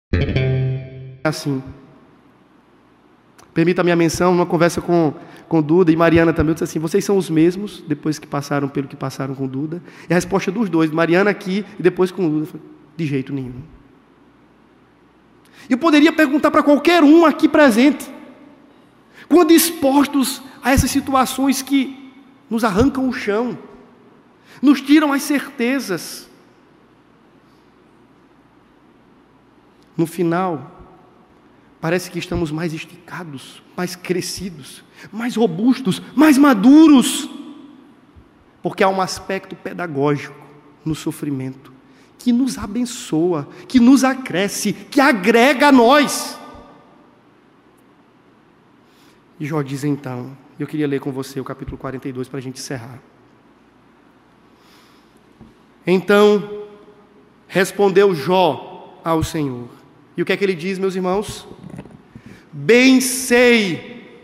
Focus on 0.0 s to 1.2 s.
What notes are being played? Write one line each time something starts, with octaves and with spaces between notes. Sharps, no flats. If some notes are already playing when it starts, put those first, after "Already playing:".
F2
C#3
G2
C3